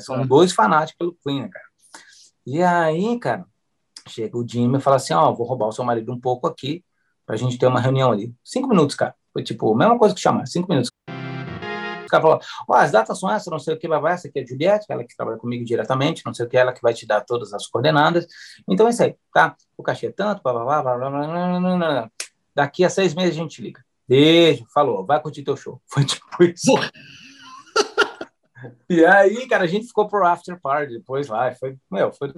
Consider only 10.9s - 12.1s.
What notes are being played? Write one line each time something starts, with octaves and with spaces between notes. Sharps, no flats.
C3 E3 F3 G3
F#2 A#2 E3
F3 G#3 F4 G#4 A#4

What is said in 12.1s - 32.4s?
O cara falou: oh, as datas são essas, não sei o que, vai, vai, essa aqui é a Juliette, ela que trabalha comigo diretamente, não sei o que, ela que vai te dar todas as coordenadas. Então é isso aí, tá? O cachê é tanto, blá, blá, blá, blá, blá, blá, blá, blá. Daqui a seis meses a gente liga. Beijo, falou, vai curtir teu show. Foi tipo isso. E aí, cara, a gente ficou pro after party depois lá, foi, meu, foi do